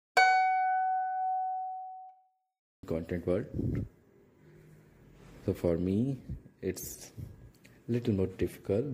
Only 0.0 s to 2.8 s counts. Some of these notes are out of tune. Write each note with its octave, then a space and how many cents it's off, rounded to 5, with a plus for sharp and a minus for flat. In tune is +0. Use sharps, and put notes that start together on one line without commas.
F#5 +20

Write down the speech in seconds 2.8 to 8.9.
content world. So for me it's a little more difficult